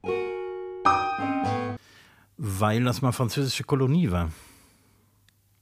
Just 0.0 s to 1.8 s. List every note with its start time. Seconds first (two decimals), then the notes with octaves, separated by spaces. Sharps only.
0.04 F#4 A#4 G#5
0.85 G5 D#6
1.18 C4 C#4 D#5
1.43 A2 B3